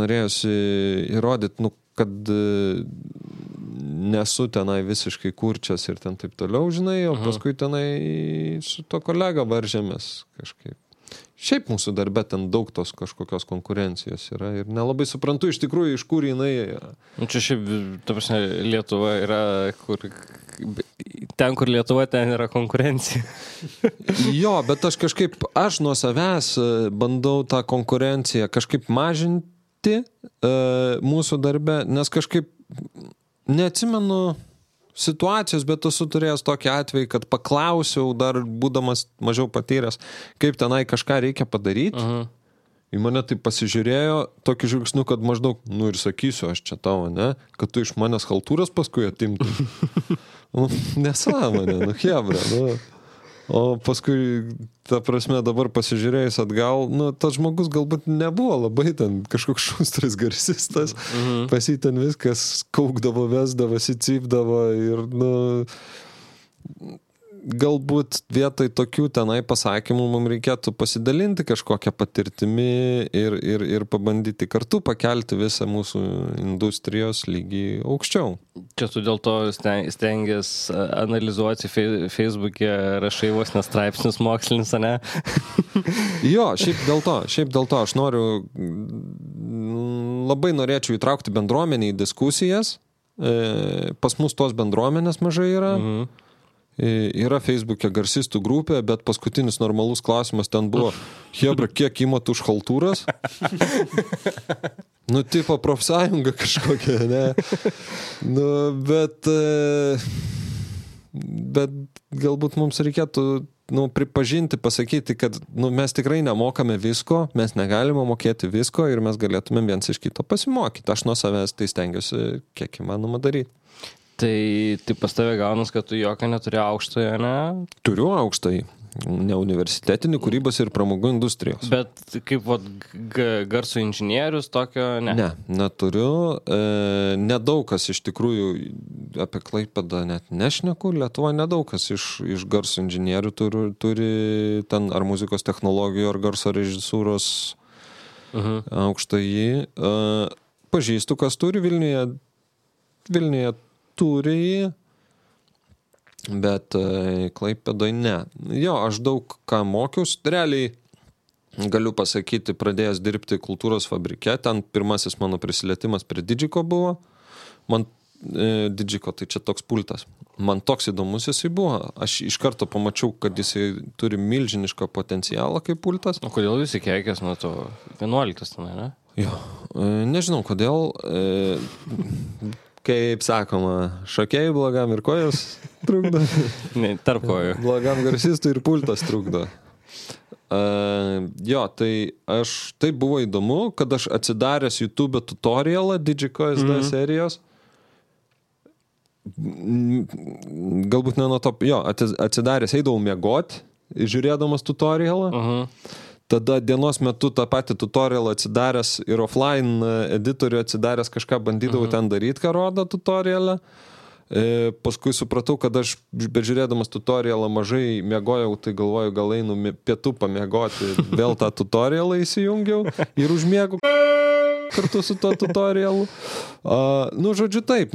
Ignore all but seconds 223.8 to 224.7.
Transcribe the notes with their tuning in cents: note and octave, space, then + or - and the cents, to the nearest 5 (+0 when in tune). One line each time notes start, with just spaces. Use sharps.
D4 -15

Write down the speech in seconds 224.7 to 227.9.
kartu su tuo tutorialu. A, nu, žodžiu, taip,